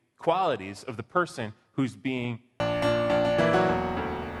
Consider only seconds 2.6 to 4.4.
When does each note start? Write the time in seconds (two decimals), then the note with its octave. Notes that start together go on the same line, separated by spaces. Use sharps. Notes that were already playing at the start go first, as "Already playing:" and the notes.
Already playing: A#1 D4
2.82 A#2 D4
3.10 A#1 D4
3.25 D4
3.38 E3 A#3 E4
3.53 F#3 F#4
3.68 E1
3.97 D2